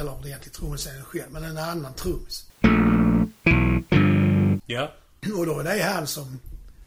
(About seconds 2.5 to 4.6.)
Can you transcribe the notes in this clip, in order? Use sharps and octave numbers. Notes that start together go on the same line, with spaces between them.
A#1 A3
B1 E3
G2 D3 F3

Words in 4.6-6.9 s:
Ja. Och då är det han som